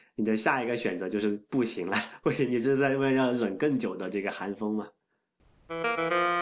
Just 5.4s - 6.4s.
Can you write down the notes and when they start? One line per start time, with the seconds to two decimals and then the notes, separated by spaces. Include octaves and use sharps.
5.70 E3
5.84 A#3
5.97 E3
6.10 F3